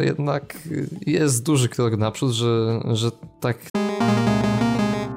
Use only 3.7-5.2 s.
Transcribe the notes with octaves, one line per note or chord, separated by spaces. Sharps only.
G3 G#3
A#2 A#3
G#3
A#3
C2 G#3
G#3
C2
A#3
G3 G#3